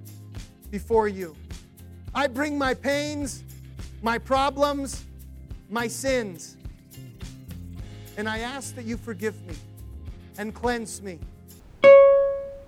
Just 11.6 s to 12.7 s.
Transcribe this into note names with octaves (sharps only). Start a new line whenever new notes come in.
C#5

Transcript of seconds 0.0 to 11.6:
before you. I bring my pains, my problems, my sins, and I ask that you forgive me and cleanse me